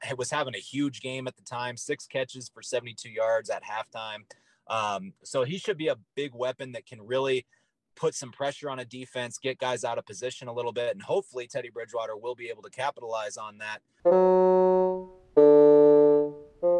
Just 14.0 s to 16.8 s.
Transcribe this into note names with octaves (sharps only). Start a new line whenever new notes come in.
F3
F#3
D3
F3